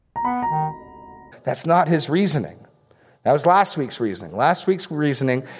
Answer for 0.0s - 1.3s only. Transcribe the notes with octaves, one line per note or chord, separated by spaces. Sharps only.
A#5
B3 B5
A#5
D#3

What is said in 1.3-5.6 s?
That's not his reasoning. That was last week's reasoning. Last week's reasoning